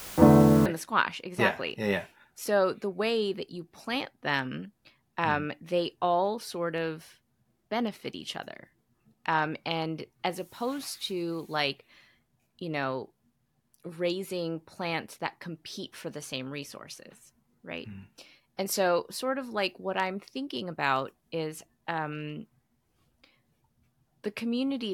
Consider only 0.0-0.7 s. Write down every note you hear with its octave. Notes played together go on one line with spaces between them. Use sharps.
E2 D3 A3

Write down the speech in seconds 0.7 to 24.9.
and the squash. Exactly. Yeah, yeah, yeah. So the way that you plant them, um, mm. they all sort of benefit each other, um, and as opposed to like you know, raising plants that compete for the same resources, right? Mm. And so, sort of like what I'm thinking about is um, the community,